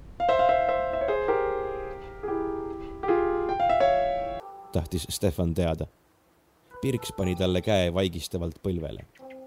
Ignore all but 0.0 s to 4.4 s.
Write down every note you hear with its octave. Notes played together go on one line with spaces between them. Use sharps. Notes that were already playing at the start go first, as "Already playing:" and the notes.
F5
C5 E5
F5
C5 E5
C5 E5
E5
C#5
G#4 C5
G4 A#4
G#4
E4 G4
G4
F4 G#4
G5
F5
E5
C#5 F5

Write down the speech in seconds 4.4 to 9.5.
tahtis Stefan teada Pirks pani talle käe vaigistavalt põlvele.